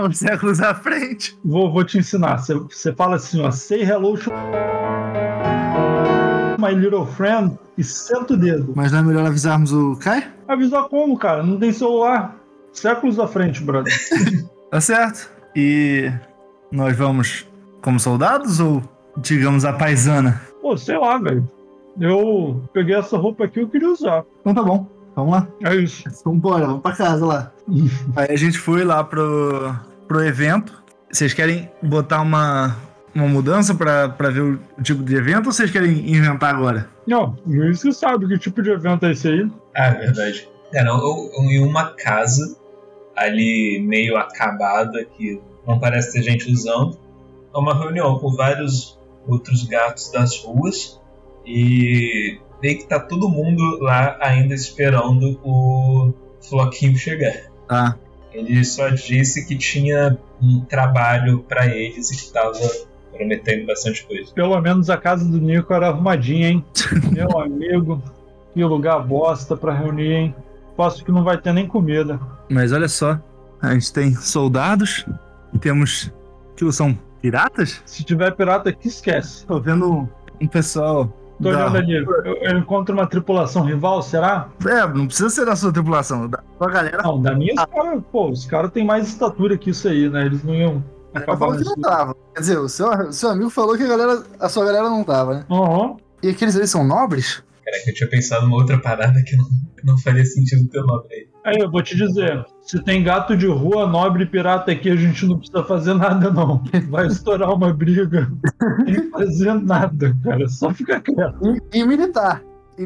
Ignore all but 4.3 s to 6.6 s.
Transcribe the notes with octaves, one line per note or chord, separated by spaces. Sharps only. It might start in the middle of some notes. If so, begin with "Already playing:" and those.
Already playing: A2 A4
C5
G#3 A4
A4
A2
G#3
F#4
E2 G#4
E4
D#3 F#4
E4
A3 F#4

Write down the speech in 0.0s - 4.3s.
uns séculos à frente. Vou, vou te ensinar. Você fala assim, ó, say hello to